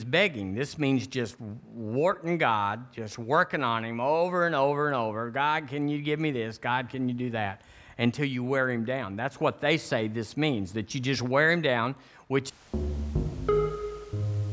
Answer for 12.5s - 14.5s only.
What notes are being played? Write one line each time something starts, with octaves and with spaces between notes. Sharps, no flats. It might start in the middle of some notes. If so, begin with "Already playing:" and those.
D2
G#1
G#4
G#2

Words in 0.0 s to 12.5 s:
begging. This means just warting God, just working on Him over and over and over. God, can you give me this? God, can you do that? Until you wear Him down. That's what they say this means, that you just wear Him down, which